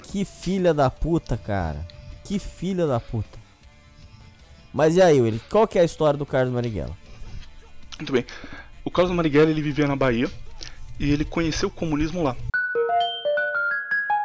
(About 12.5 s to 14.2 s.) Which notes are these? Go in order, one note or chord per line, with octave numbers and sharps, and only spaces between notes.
F#6
A#4
F5
G7
D5
F#6
F6
G#6
G#6
G#5